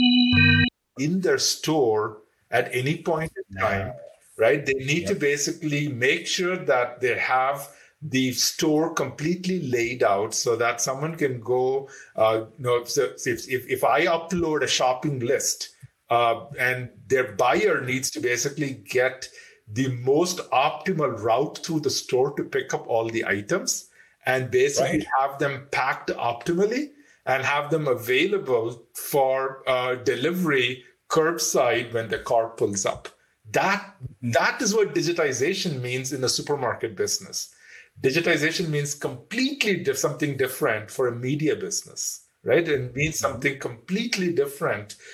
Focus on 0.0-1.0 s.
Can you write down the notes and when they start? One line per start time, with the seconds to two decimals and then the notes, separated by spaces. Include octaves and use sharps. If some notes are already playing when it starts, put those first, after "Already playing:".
Already playing: B3
0.33 G2 D#3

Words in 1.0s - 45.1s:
in their store at any point in time, right? They need yep. to basically make sure that they have the store completely laid out so that someone can go, uh, you know, so if, if, if I upload a shopping list uh, and their buyer needs to basically get the most optimal route through the store to pick up all the items, and basically right. have them packed optimally and have them available for uh, delivery curbside when the car pulls up. That that is what digitization means in a supermarket business. Digitization means completely diff- something different for a media business, right? It means mm-hmm. something completely different